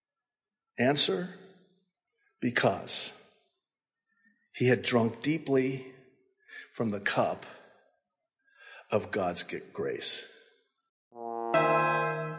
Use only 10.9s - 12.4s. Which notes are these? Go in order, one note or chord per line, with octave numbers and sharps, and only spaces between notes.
A#2
D#3 C5 E5 G#5